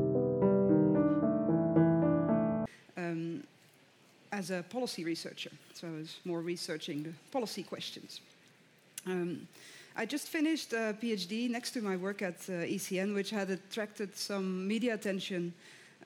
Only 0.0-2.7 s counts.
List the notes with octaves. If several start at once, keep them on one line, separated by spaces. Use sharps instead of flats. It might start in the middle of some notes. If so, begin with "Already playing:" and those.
Already playing: C3 D#3 G3
B3
G3
D#3
D4
A3
E3
E3
D4
A3